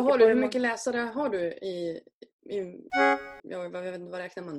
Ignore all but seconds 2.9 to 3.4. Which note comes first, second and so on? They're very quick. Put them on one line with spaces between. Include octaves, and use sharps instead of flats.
F#5 C#4 G#4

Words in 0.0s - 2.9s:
har du, hur mycket läsare har du i, i